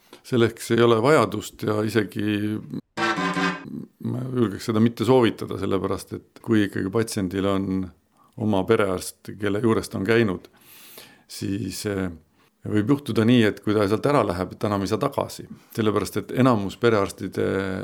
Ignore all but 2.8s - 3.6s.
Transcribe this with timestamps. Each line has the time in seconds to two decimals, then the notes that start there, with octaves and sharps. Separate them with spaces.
2.97 G#2
3.17 F2
3.35 F2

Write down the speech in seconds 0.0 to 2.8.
selleks ei ole vajadust ja isegi